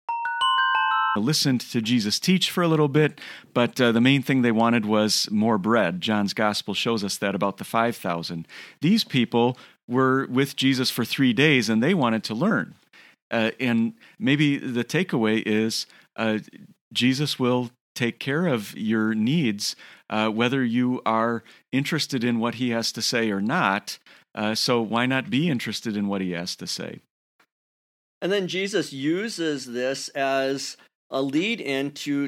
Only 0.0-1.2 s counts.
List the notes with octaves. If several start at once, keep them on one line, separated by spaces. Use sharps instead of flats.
A#5
F#6
C6 F#7
G6
A5
E6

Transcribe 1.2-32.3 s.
of listened to Jesus teach for a little bit, but uh, the main thing they wanted was more bread. John's gospel shows us that about the 5,000. These people were with Jesus for three days and they wanted to learn. Uh, and maybe the takeaway is uh, Jesus will take care of your needs, uh, whether you are interested in what he has to say or not. Uh, so why not be interested in what he has to say? And then Jesus uses this as a lead into